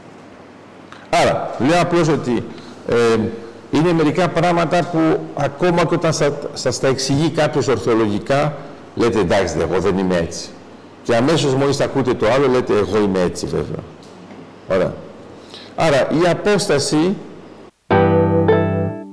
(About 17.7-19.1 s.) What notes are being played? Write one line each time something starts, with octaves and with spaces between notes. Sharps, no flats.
G2 E3 B3 G4
E4 A4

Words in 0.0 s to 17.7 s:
Άρα, λέω απλώς ότι ε, είναι μερικά πράγματα που ακόμα και όταν σας, σας τα εξηγεί κάποιος ορθολογικά, λέτε εντάξει, εγώ δεν είμαι έτσι. Και αμέσως μόλις ακούτε το άλλο, λέτε εγώ είμαι έτσι βέβαια. Ωραία. Άρα η απόσταση